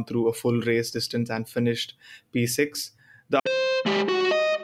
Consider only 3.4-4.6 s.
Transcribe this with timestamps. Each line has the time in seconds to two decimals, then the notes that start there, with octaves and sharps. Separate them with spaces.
3.46 C5
3.86 G#3 G4
4.09 F#4
4.31 D#5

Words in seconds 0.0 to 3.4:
through a full race distance and finished P6. The